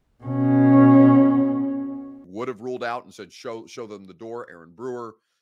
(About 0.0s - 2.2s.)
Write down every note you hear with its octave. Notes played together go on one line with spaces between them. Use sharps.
B2 C#4